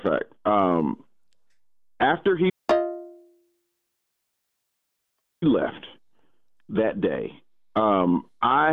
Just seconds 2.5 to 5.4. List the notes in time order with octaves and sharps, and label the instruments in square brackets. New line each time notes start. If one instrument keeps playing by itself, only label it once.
[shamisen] F4 D#5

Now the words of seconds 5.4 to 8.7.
left that day, um, I